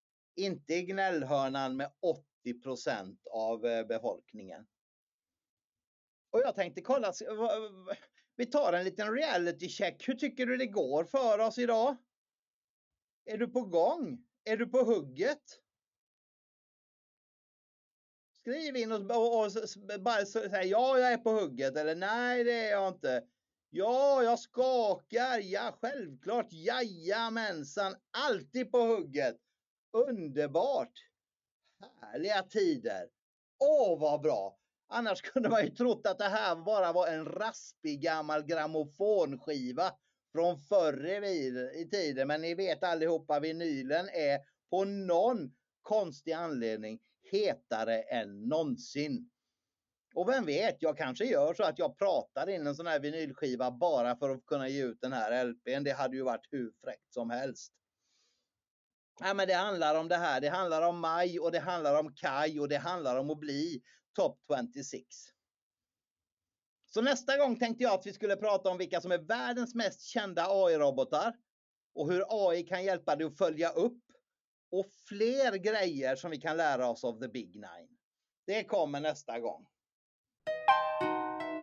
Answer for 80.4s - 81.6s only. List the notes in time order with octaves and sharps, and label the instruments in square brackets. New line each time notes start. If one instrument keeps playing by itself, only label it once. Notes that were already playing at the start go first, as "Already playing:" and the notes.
[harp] D#5
[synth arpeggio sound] G5 [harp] A5 C6
[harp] D#4 F#4
E5